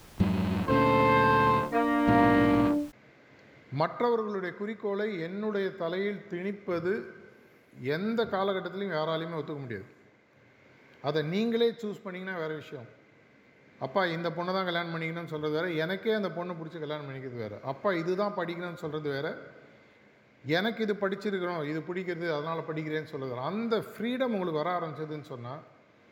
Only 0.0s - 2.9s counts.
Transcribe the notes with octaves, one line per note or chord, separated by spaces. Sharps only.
F2 G#2 F#3
D2 A#2 C#4 A4 C5
A#3 D4
A#1 G#2 B2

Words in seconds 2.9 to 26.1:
மற்றவர்களுடைய குறிக்கோளை என்னுடைய தலையில் திணிப்பது எந்த காலகட்டத்திலையும் யாராலையுமே ஒத்துக்க முடியாது. அதை நீங்களே சூஸ் பண்ணிங்கன்னா வேறு விஷயம். அப்பா இந்த பொண்ணை தான் கல்யாணம் பண்ணிக்கணும்னு சொல்கிறது வேறு எனக்கே அந்த பொண்ணை பிடிச்சி கல்யாணம் பண்ணிக்கிறது வேறு. அப்பா இதுதான் படிக்கணும்னு சொல்கிறது வேறு. எனக்கு இது படிச்சிருக்கிறோம் இது பிடிக்கிறது அதனால் படிக்கிறேன்னு சொல்லுது அந்த ஃப்ரீடம் உங்களுக்கு வர ஆரம்பிச்சதுன்னு சொன்னால்